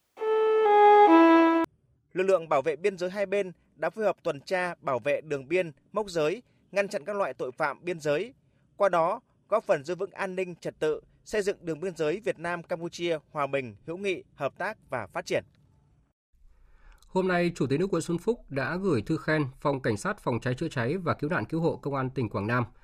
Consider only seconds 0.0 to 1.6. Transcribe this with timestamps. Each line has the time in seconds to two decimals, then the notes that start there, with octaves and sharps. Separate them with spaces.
0.20 A4
0.65 G#4
1.10 E4